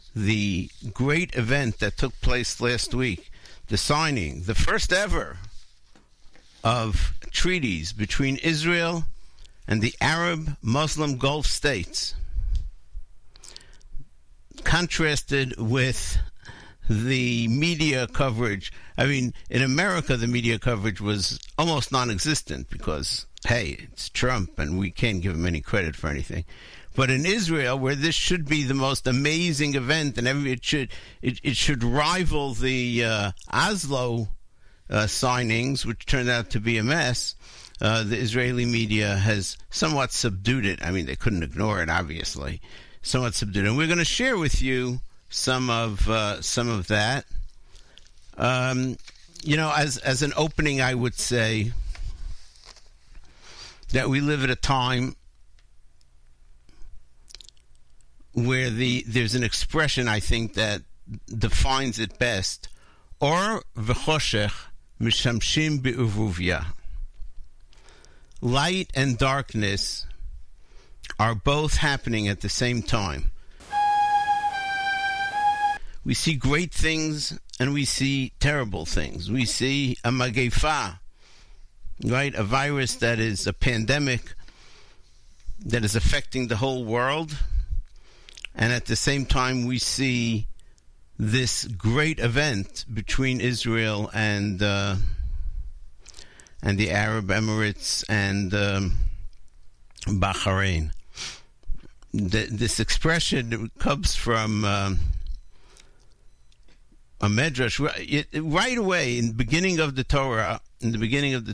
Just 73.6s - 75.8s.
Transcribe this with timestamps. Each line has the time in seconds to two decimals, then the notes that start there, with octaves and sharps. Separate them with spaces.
73.71 G#5
74.51 G5
75.32 G#5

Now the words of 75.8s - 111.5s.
We see great things and we see terrible things. We see a magefa, right? A virus that is a pandemic that is affecting the whole world and at the same time we see this great event between Israel and uh, and the Arab Emirates and um, Bahrain. This expression comes from um, a medrash right away in the beginning of the Torah, in the beginning of the